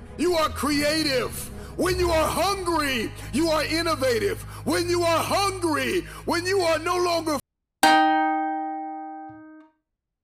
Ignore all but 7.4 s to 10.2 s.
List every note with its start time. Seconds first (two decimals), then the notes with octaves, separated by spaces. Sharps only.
7.83 D#4 G5